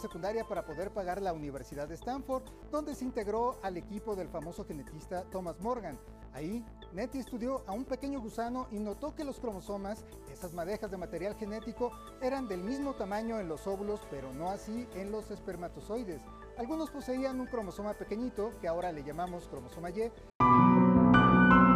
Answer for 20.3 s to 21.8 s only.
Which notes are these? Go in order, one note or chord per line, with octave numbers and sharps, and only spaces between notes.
B2 B5 D6
F#3
C4
B1
B2 D6 F#6
F#3
C4 C6 E6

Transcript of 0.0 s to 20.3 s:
secundaria para poder pagar la Universidad de Stanford, donde se integró al equipo del famoso genetista Thomas Morgan. Ahí, Nettie estudió a un pequeño gusano y notó que los cromosomas, esas madejas de material genético, eran del mismo tamaño en los óvulos, pero no así en los espermatozoides. Algunos poseían un cromosoma pequeñito, que ahora le llamamos cromosoma Y,